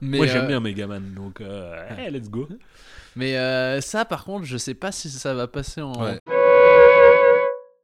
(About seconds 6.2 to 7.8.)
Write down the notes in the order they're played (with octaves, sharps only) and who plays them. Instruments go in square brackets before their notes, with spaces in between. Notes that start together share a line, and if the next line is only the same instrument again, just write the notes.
[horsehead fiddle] B4 C#5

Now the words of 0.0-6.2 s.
Mais, Moi, j'aime euh, bien Megaman, donc euh, hey, let's go. plus. Mais euh, ça, par contre, je sais pas si ça va passer en Ouais.